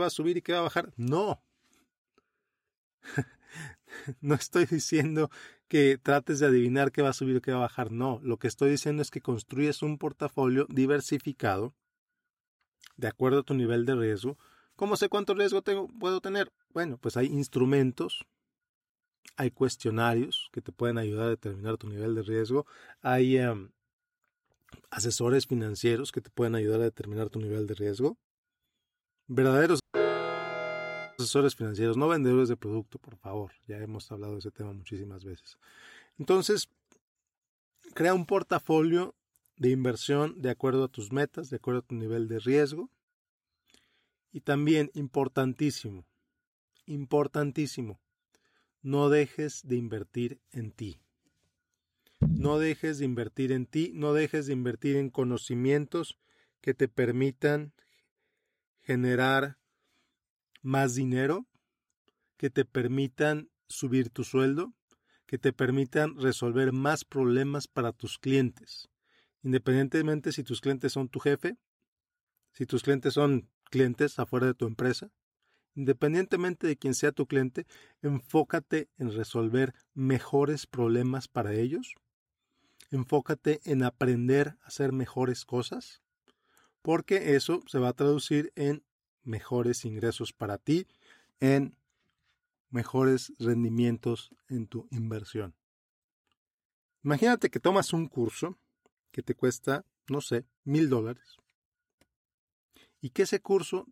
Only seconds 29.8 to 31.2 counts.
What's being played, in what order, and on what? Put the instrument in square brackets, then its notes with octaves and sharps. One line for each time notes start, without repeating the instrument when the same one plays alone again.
[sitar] B2 E3 G#3 [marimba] F4 [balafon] G#4 A4 [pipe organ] F5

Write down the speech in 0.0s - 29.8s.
va a subir y qué va a bajar? No. no estoy diciendo que trates de adivinar qué va a subir y qué va a bajar. No. Lo que estoy diciendo es que construyes un portafolio diversificado de acuerdo a tu nivel de riesgo. ¿Cómo sé cuánto riesgo tengo, puedo tener? Bueno, pues hay instrumentos, hay cuestionarios que te pueden ayudar a determinar tu nivel de riesgo, hay em, asesores financieros que te pueden ayudar a determinar tu nivel de riesgo. Verdaderos